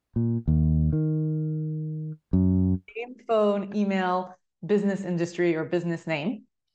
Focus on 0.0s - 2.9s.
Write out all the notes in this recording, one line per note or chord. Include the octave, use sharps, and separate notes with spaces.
A#2
D#2
D#3
F#2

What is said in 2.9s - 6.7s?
name, phone, email, business industry, or business name.